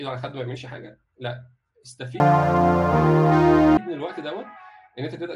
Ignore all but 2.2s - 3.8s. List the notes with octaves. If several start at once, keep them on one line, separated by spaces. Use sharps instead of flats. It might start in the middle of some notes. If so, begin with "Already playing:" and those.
Already playing: F2 D3 F3 F4
D#2 D#3
D#4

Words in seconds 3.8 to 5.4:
من الوقت دوت إن أنت تبدأ